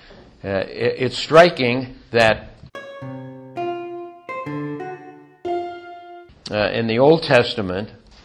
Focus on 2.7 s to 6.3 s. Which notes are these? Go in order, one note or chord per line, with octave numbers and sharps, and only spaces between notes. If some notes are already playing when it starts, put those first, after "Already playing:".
C#5
C3
F4
C5
D3
F#4
F4 F5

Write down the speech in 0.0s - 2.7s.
Uh, it's striking that